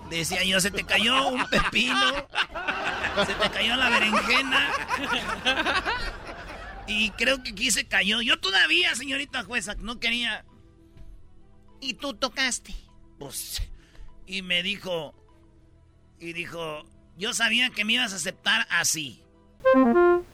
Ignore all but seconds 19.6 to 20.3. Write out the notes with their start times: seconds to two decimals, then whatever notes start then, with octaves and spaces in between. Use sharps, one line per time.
19.65 C5
19.75 C4
19.84 A#3
19.94 F4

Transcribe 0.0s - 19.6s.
Decía yo, se te cayó un pepino, se te cayó la berenjena. Y creo que aquí se cayó. Yo todavía, señorita jueza, no quería. ¿Y tú tocaste? Pues, y me dijo, y dijo, yo sabía que me ibas a aceptar así.